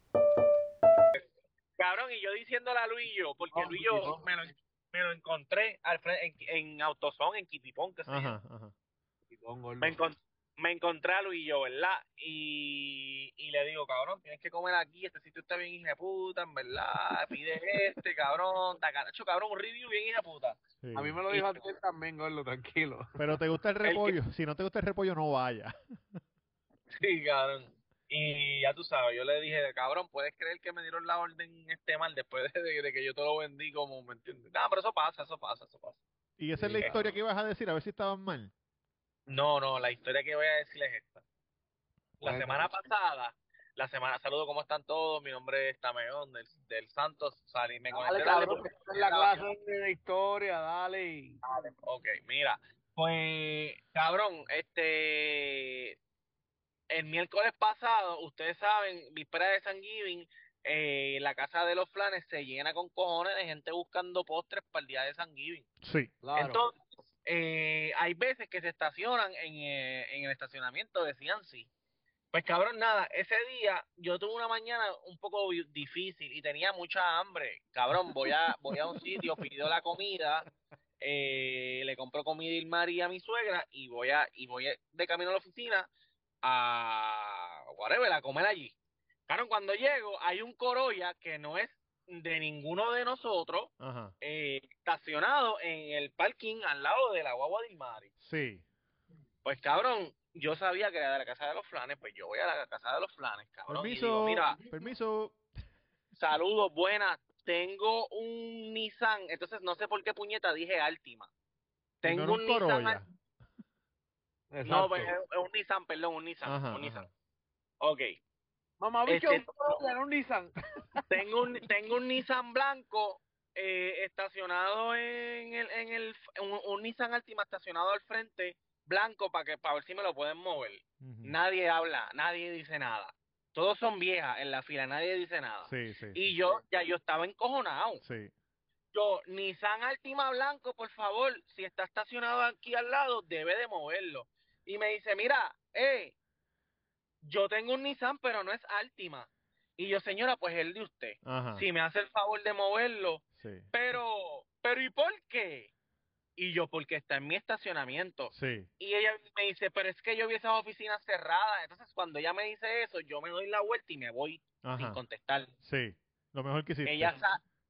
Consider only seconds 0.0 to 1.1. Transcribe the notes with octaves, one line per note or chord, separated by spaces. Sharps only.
D5
D5
E5
E5